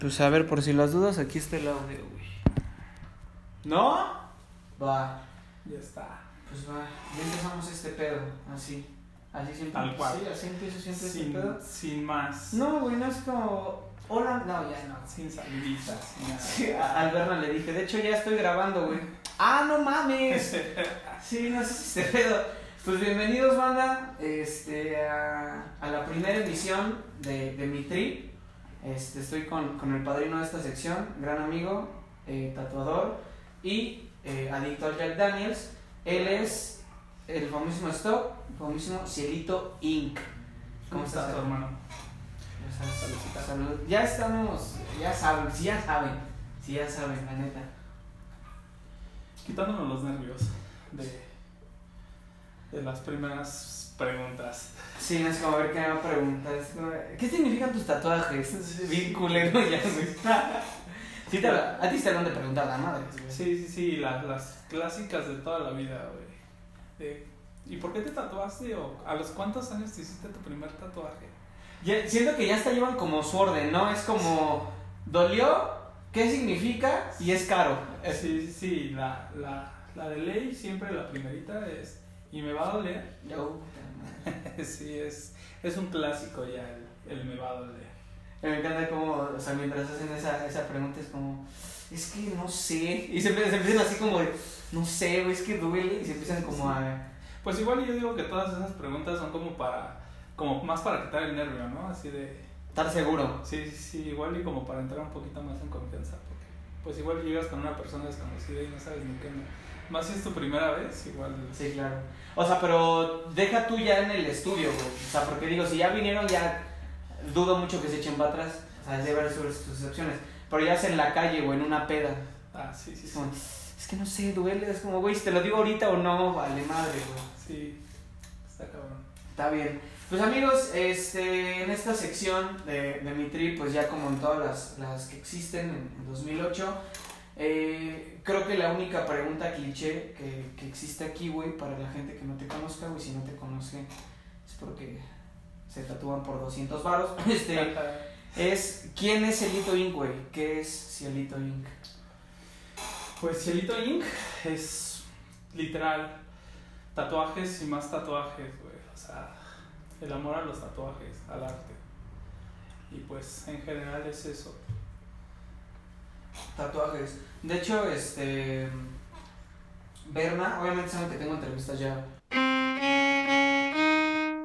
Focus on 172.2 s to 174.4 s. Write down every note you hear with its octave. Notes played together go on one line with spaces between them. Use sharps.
C4
C#4
C#4
D#4